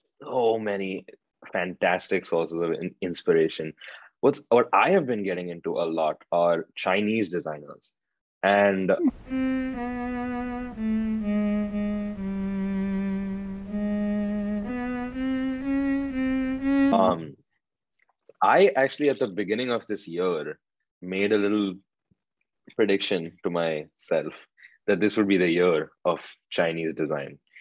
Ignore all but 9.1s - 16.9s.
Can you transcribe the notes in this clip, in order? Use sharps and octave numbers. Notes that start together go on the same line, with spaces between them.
C4
B3
A3
G#3
G#3
G3
G#3
B3
C4
C#4
C4
C#4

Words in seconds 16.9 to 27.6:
um, I actually at the beginning of this year made a little prediction to myself that this would be the year of Chinese design